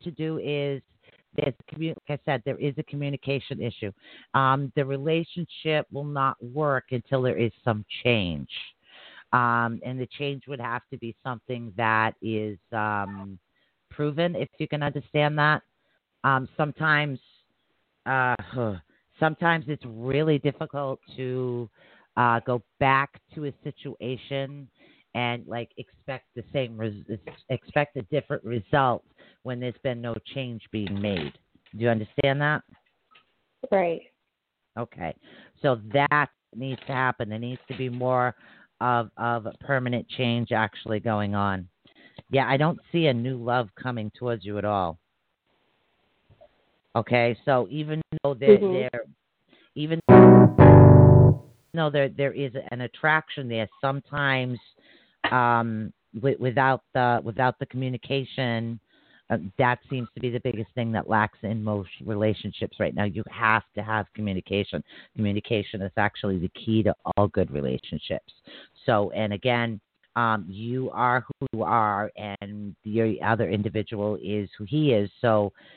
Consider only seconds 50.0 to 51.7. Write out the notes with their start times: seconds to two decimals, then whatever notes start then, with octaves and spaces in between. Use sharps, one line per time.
50.09 B2 F#3 G3 D#4 F#4
50.58 G1 B2 D4 G#5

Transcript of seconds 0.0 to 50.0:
to do is there's like I said, there is a communication issue. Um, the relationship will not work until there is some change. Um, and the change would have to be something that is um, proven, if you can understand that. Um, sometimes, uh, sometimes it's really difficult to uh, go back to a situation and like expect the same res- expect a different result when there's been no change being made. Do you understand that? Right. Okay. So that needs to happen. There needs to be more of of a permanent change actually going on. Yeah, I don't see a new love coming towards you at all. Okay, so even though there, mm-hmm. there even